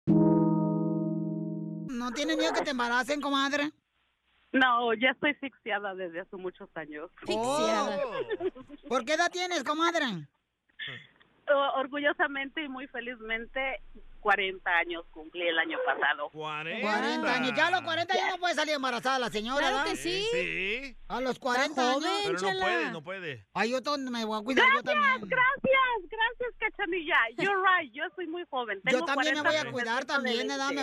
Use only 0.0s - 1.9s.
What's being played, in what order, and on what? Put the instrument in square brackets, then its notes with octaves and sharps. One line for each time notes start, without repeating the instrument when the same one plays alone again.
[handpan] E3 G#3 D#4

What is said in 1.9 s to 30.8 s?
no tienes miedo que te embaracen, comadre? No, ya estoy asfixiada desde hace muchos años. Oh. ¿Por qué edad tienes, comadre? Orgullosamente y muy felizmente 40 años cumplí el año pasado. 40 años. Ya a los 40 ya no puede salir embarazada la señora, Claro que sí. Sí. A los 40 joven, años. Pero no puede, no puede. Ay, yo me voy a cuidar yo Gracias, también. gracias, gracias, Cachanilla. You're right, yo soy muy joven. Yo Tengo también me 40 voy a cuidar también, ¿verdad? 20.